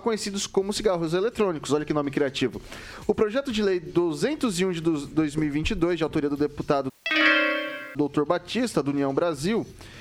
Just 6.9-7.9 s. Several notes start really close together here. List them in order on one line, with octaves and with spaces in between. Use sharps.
E5 D#4 D5 C#4 C5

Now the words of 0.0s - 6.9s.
conhecidos como cigarros eletrônicos. Olha que nome criativo. O projeto de lei 201 de 2022, de autoria do deputado